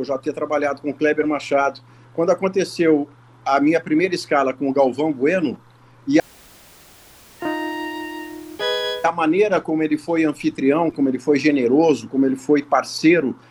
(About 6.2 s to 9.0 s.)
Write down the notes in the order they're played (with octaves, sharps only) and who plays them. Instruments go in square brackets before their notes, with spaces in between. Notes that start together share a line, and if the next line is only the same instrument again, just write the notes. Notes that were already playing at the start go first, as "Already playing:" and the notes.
[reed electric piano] D#4 F4 [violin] A#5
[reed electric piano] G#4 D#5 [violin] B4 G#6